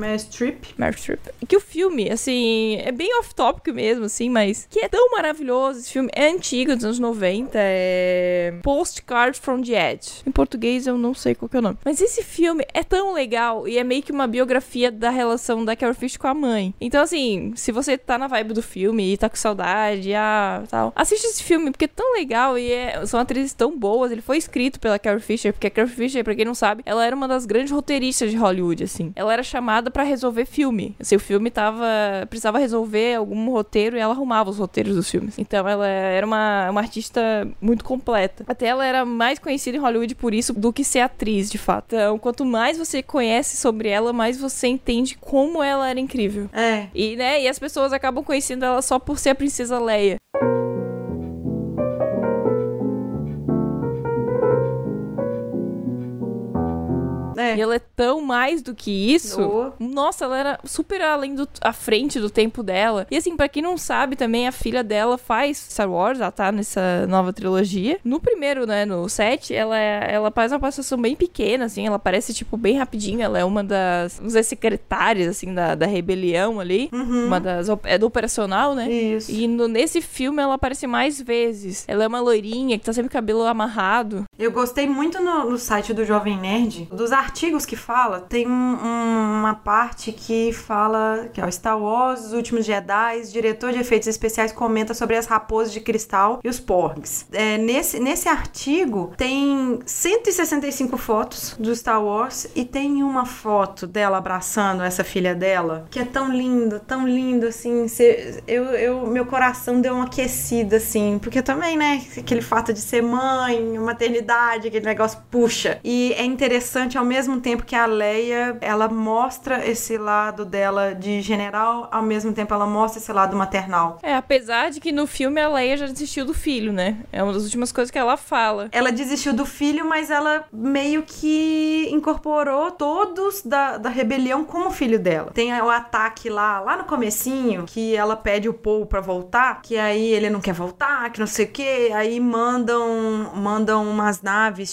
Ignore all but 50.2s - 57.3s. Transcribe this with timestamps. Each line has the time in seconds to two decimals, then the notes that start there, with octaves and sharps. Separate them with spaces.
50.34 C#5
50.41 B2 A#4 C5
50.76 F#3 B3
51.09 E2
51.44 C3 E3 A3
51.77 B2 C5 D5
52.00 C#5 D#5
52.12 G3 A#3
52.22 A#4 C5
52.45 B2 A4 B4
52.80 G#3 C4
53.13 D2
53.48 D3 F3 A3 C4
53.82 C2 A#4
54.05 A#4
54.16 B2 G#3
54.27 B4
54.35 C5
54.42 A4 B4
54.50 C2 A#4 C5
54.84 C3 D#3 G#3
55.18 A#2 B4 C#5
55.52 F3 G#3 C4
55.86 B2
56.20 G3 A#3
56.55 E2
56.89 C3 F3